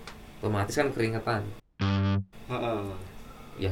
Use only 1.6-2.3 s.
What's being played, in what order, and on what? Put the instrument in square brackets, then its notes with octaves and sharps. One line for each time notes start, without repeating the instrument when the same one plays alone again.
[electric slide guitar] G2